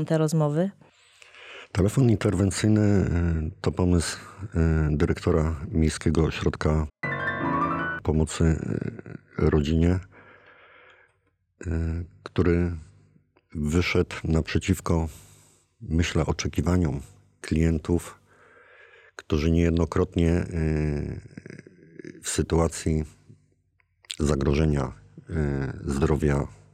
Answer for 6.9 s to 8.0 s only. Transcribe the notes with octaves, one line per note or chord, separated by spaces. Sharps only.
F#1 B6
A6
G6
A6
E2 C#3 E3 B5
C#6
D6
E6
F#6